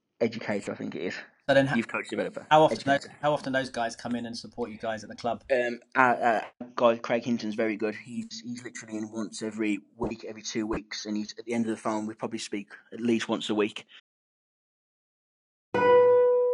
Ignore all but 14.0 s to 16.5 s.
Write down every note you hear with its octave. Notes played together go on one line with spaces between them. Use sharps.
B4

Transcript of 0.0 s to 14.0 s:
educator, I think it is. So then, youth coach developer. How often? Those, how often those guys come in and support you guys at the club? Um, our, our guy Craig Hinton's very good. He's he's literally in once every week, every two weeks, and he's at the end of the phone. We probably speak at least once a week,